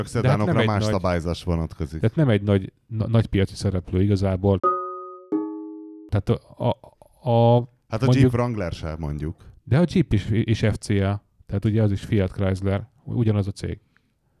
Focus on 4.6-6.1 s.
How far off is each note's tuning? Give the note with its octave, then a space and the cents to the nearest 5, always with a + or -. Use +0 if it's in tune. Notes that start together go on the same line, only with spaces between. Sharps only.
F#4 +0 C#5 -20 D#6 +0
D#4 +25 G#4 +0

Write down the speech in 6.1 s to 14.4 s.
Tehát a, a, a, Hát a mondjuk- Jeep Wrangler sem mondjuk. de a Jeep is, is FCA, tehát ugye az is Fiat Chrysler, ugyanaz a cég.